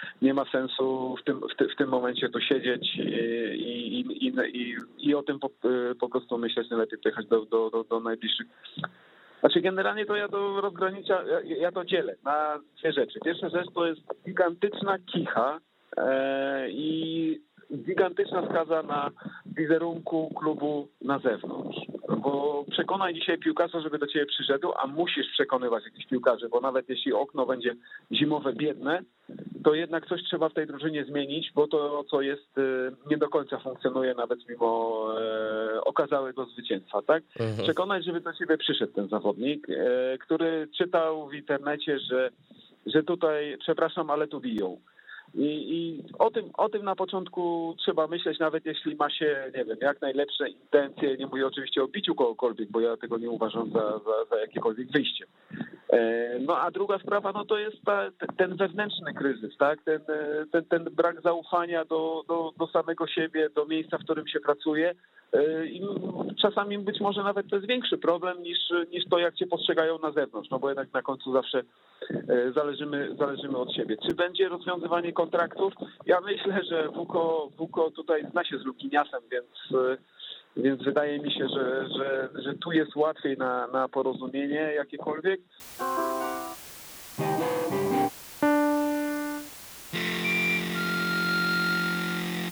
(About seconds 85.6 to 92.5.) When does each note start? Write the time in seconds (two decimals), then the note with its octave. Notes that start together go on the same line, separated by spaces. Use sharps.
85.79 C4 F#4 G5
85.96 E4 G4
86.20 F#5 A#5 B5 D6
87.18 C#2 D#3 G4 D#5
87.38 D#4 F4 B4 E5 F5 A5
87.70 C#2 G2 C#4 G4
87.91 A#2 C4 D4 G4 A#4 G5
88.42 D4
89.94 F3 A3
90.24 D7
90.75 F6